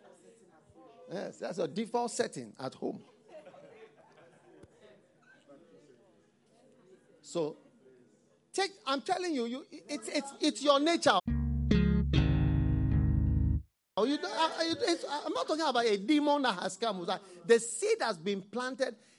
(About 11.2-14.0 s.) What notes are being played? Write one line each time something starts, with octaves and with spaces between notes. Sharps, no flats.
C#2 A#3
F3 G#3
G#1 C3 D#3
D2 D3 G#3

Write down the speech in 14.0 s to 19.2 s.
You, uh, I'm not talking about a demon that has come. The seed has been planted